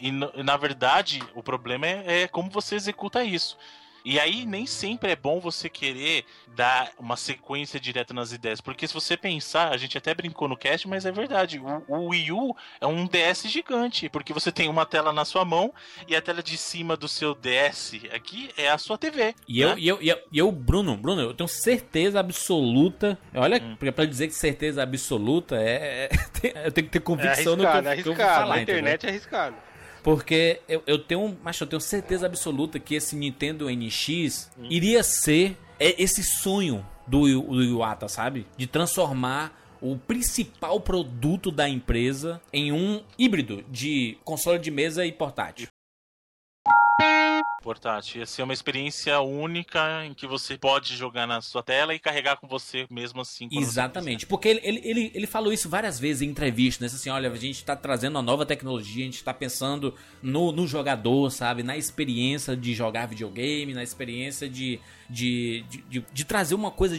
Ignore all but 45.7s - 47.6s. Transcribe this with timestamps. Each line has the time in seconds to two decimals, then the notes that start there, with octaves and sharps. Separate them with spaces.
46.66 G#5 A#5 F6
47.00 D#4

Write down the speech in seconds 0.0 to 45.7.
E, na verdade, o problema é, é como você executa isso. E aí nem sempre é bom você querer dar uma sequência direta nas ideias. Porque se você pensar, a gente até brincou no cast, mas é verdade. O, o Wii U é um DS gigante. Porque você tem uma tela na sua mão e a tela de cima do seu DS aqui é a sua TV. E eu, né? e eu, e eu, e eu, Bruno, Bruno, eu tenho certeza absoluta. Olha, Hum. pra, dizer que certeza absoluta é. é- eu tenho que ter É convicção no que eu, arriscado, é que eu vou arriscado. falar, Na entendeu? internet é arriscado. Porque eu, eu tenho. Mas eu tenho certeza absoluta que esse Nintendo NX iria ser é, esse sonho do, do Iwata, sabe? De transformar o principal produto da empresa em um híbrido de console de mesa e E portátil.